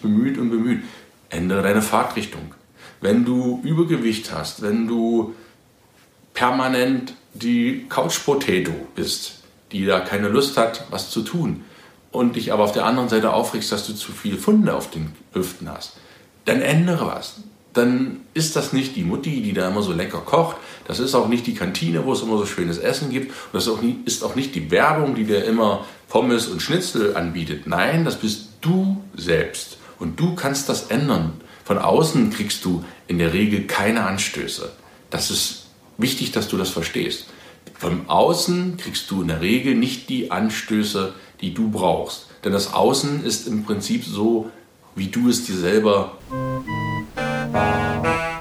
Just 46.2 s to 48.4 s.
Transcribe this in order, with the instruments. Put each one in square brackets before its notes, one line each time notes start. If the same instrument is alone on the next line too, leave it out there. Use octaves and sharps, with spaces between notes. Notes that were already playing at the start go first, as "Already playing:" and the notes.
[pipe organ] C3 C5
A2 D#3 B5
[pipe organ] D3 A#3 [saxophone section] C4 D4
[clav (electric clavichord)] E2 G#2 [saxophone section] G#3
[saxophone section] E3